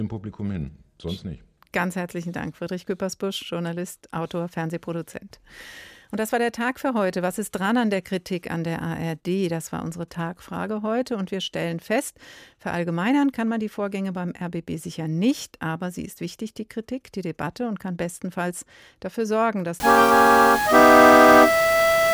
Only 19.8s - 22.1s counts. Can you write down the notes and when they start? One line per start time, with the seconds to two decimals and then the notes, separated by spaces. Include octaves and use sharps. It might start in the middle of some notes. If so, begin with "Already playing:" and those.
19.83 A#3 C#4 G4 G#5
19.97 G5
20.11 G#5
20.67 D#5
20.72 B3 D#4 G4 E5